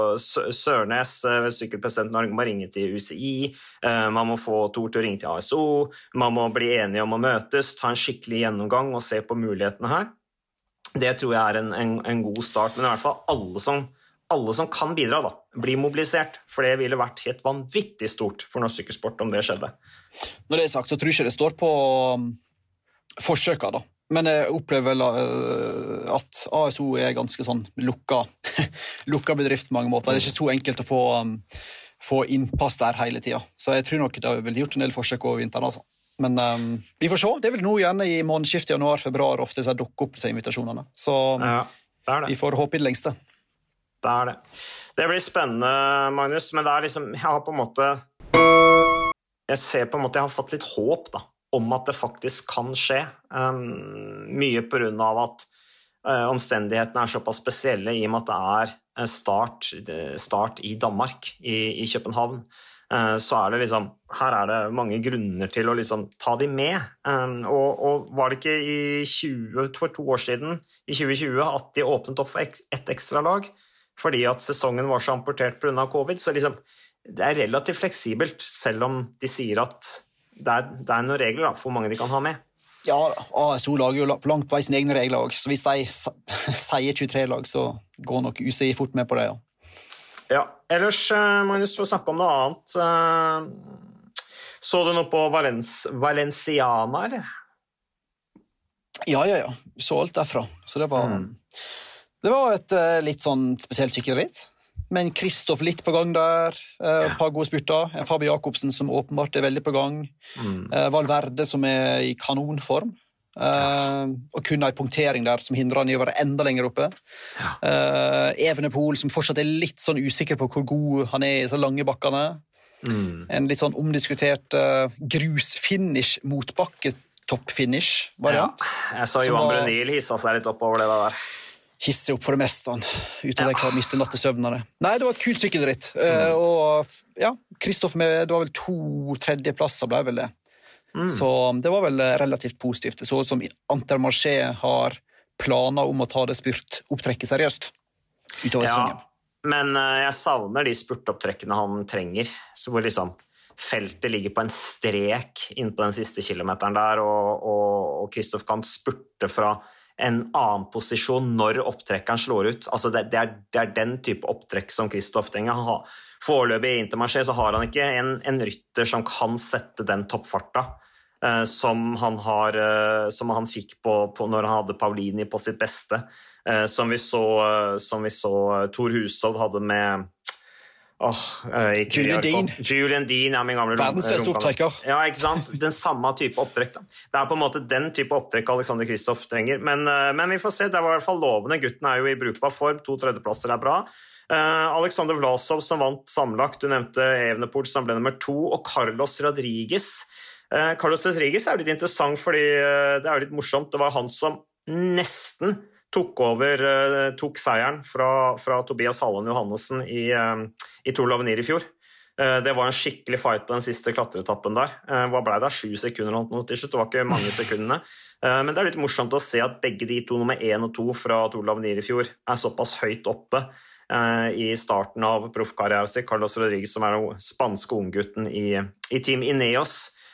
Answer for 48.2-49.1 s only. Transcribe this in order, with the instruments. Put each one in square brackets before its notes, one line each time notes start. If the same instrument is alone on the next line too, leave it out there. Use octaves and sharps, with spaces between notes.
[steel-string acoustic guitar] E3 [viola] C#6